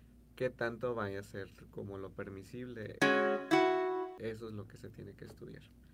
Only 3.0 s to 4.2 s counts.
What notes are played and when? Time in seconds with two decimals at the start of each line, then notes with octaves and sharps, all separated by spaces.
3.01 G#3 C#4 F#4
3.51 E4 F#4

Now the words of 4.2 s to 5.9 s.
Eso es lo que se tiene que estudiar.